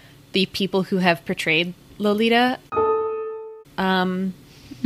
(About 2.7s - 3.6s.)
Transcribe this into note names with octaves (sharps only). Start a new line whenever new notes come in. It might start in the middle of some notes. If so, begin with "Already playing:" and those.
A4 D#6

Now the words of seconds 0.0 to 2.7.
the people who have portrayed Lolita.